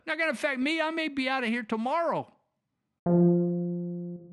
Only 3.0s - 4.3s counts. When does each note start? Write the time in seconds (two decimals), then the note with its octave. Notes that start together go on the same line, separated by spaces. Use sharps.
3.06 F3